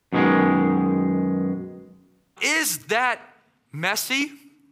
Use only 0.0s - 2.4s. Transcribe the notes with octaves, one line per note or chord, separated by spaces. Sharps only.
F#2 B2 D#3 G#3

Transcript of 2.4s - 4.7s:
is that messy?